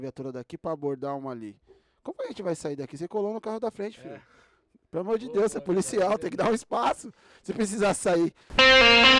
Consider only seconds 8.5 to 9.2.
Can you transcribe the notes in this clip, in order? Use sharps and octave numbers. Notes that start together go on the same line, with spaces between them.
C4
A#3
C4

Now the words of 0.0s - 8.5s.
viatura daqui pra abordar uma ali, como a gente vai sair daqui? Você colou no carro da frente, filho. Pelo amor de Deus, você é policial, tem que dar um espaço. Se precisar sair.